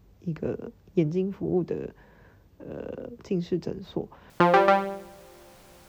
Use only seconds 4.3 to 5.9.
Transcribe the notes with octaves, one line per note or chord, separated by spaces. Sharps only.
F3
G3
G3